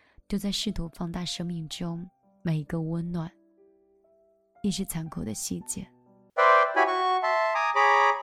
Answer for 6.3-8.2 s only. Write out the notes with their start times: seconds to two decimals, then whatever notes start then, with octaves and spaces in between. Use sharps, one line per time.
6.38 B4 C5 D5 E5 G5 C6
6.76 E4 F#4 G4 C#5 G#5 B5
6.87 F#4 C#6
7.23 E5 A5 C6
7.54 G#5 A#5 D6 D#6
7.75 G#4 C#5 A#5 B5 D6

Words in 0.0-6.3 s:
都在试图放大生命中每一个温暖，也是残酷的细节，